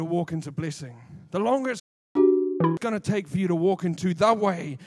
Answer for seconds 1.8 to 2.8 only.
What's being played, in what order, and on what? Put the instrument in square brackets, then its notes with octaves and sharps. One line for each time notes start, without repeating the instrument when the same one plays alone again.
[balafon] D4 F#4 G4
[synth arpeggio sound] E3 E4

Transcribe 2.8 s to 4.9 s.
going to take for you to walk into the way